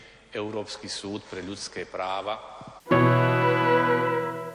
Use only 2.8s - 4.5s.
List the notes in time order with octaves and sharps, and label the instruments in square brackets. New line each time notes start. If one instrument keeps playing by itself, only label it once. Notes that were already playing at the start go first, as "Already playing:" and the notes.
[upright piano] B2 [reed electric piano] E3 C#5 [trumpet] E4 [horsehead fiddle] B4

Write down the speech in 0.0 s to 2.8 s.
Európsky súd pre ľudské práva